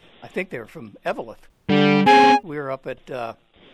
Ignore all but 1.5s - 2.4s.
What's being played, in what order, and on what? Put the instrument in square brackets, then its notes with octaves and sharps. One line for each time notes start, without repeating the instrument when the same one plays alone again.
[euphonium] D3 [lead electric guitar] G3
[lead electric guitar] C4 C#4 [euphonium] G#4 [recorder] G#5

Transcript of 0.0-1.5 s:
I think they were from Eveleth.